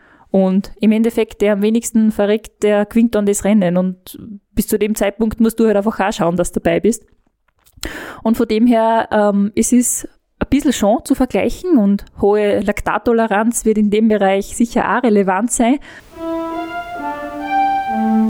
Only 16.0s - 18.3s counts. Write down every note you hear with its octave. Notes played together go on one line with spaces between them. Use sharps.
E4
F5
D4
G5
A3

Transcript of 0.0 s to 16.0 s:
Und im Endeffekt, der am wenigsten verreckt, der gewinnt dann das Rennen. Und bis zu dem Zeitpunkt musst du halt einfach auch schauen, dass du dabei bist. Und von dem her, ähm, es ist ein ein bisschen schon zu vergleichen und hohe Laktattoleranz wird in dem Bereich sicher auch relevant sein.